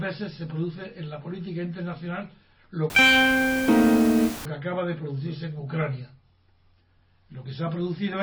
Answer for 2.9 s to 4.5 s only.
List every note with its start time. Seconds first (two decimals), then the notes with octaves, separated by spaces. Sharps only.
2.96 C4 G5
3.68 A3 A#3 D#4